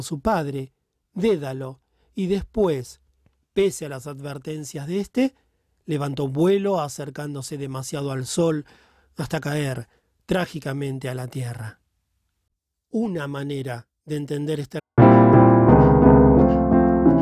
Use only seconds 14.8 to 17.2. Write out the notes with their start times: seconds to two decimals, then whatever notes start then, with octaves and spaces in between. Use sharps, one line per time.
14.98 A#2 G3 C4 E4
15.33 A#2 G3 C4 E4
15.67 C#2 C3 D#3 G#3 B3
16.02 C#2 C3 D#3 G#3 B3
16.37 F3 A3 C4 F4
16.71 F3 A3 C4 F4
17.06 C3 E3 C#4